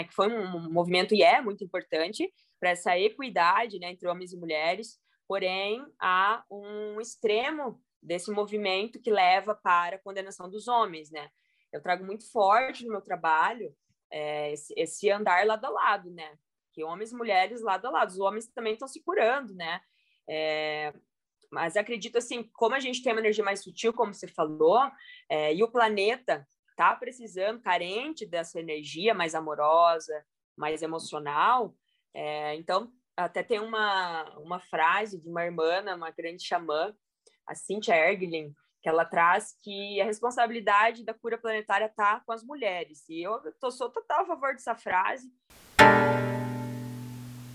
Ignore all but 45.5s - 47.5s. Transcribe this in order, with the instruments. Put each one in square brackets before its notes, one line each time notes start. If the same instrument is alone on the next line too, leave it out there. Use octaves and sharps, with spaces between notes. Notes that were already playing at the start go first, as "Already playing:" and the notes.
[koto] B2 G#3 D4 G4 A4 A#4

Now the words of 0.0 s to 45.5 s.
Que foi um movimento e é muito importante para essa equidade, né, entre homens e mulheres. Porém, há um extremo desse movimento que leva para a condenação dos homens, né? Eu trago muito forte no meu trabalho é, esse, esse, andar lado a lado, né? Que homens e mulheres lado a lado. Os homens também estão se curando, né? É, mas acredito assim, como a gente tem uma energia mais sutil, como você falou, é, e o planeta está precisando, carente dessa energia mais amorosa, mais emocional, é, então até tem uma, uma frase de uma irmã, uma grande xamã, a Cynthia Ergelin, que ela traz que a responsabilidade da cura planetária está com as mulheres. E eu tô, sou total a favor dessa frase.